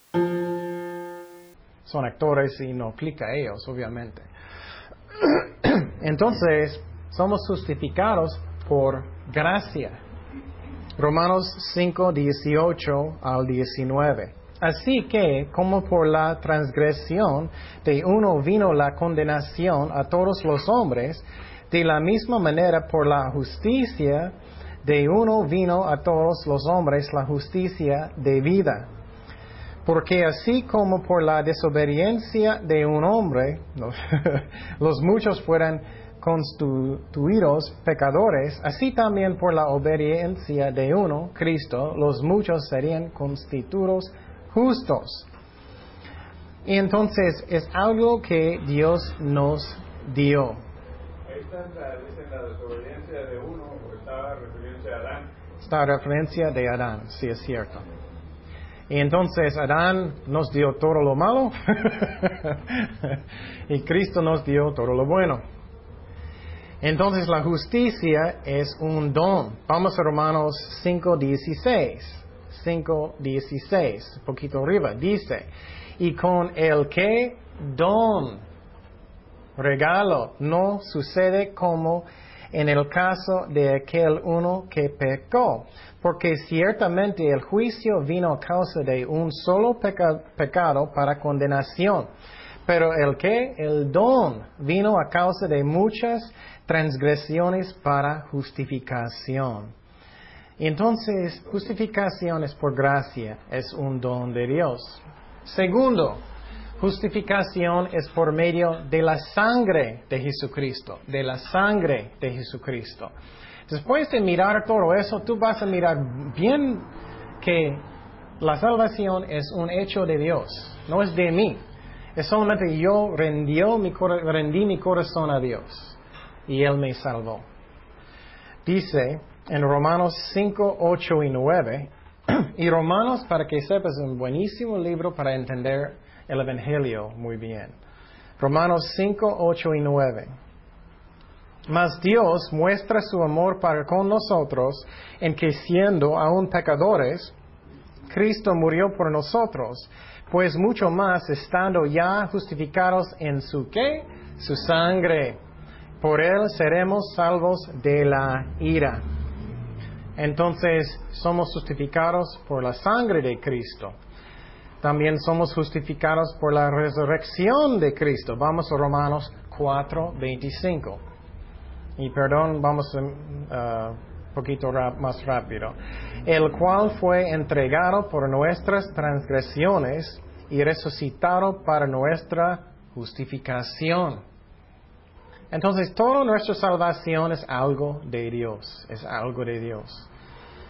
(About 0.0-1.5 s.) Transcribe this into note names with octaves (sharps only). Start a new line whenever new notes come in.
F3